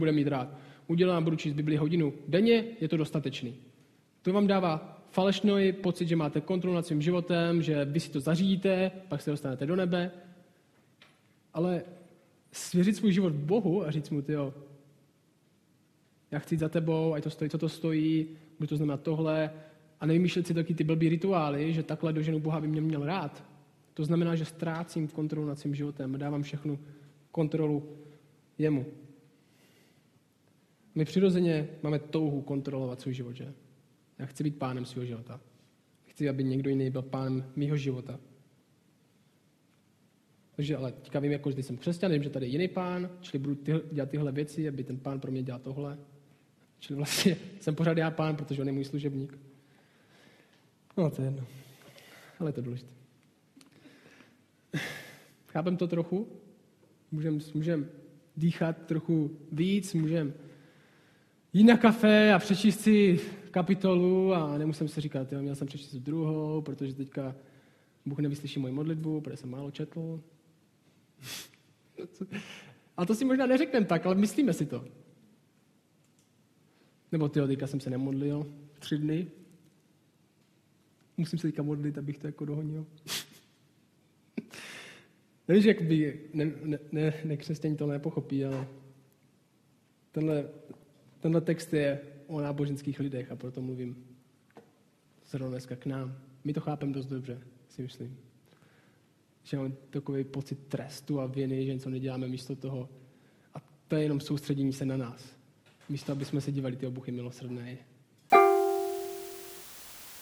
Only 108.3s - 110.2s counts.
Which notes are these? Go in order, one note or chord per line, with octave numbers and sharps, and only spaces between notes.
F4 G4 F5 G5